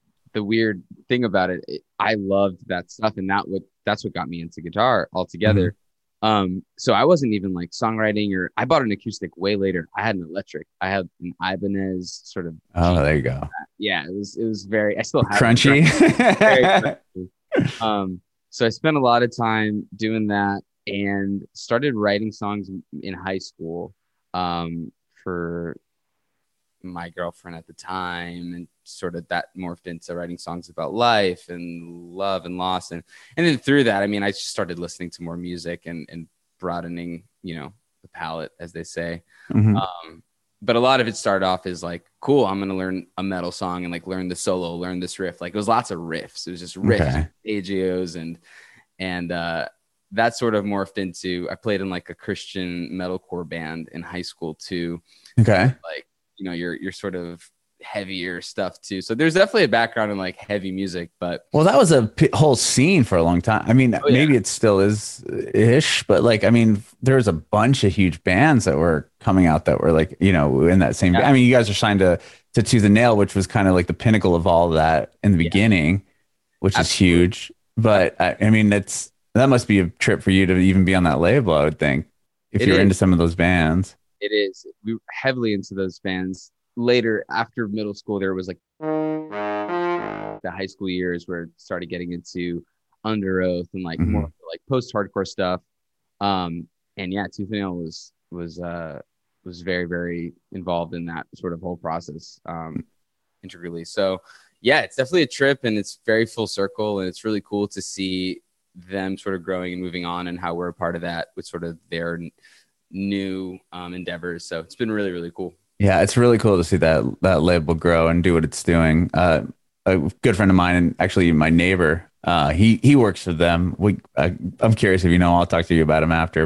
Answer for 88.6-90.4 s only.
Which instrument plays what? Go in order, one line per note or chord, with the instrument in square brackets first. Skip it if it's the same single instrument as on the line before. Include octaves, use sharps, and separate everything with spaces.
[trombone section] D#3
G#2
F3
G#1